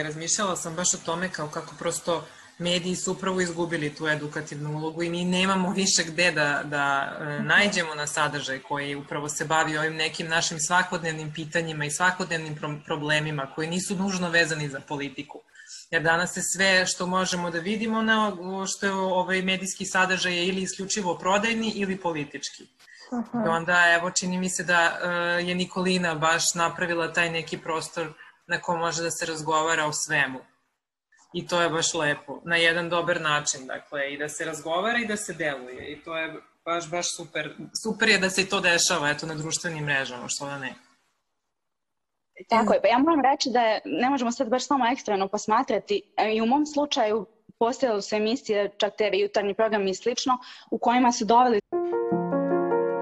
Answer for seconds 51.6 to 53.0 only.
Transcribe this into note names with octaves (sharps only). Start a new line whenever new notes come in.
F4
A#4
F3
C#4
F4
A#4